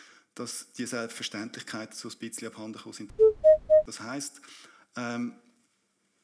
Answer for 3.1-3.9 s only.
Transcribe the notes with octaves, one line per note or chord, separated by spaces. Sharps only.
A4
D#5
D#5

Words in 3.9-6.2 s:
Das heißt, ähm,